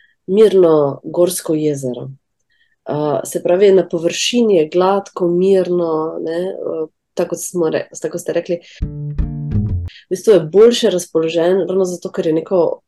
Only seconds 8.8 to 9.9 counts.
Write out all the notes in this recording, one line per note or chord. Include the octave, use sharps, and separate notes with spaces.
D3
D3 A#3
D#1 G#2
F2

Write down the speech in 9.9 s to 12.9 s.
v bistvu je boljše razpoložen, ravno zato, ker je neko,